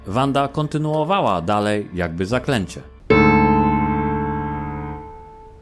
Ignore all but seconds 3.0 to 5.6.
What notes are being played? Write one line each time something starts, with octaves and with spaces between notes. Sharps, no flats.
D2 G#2 A4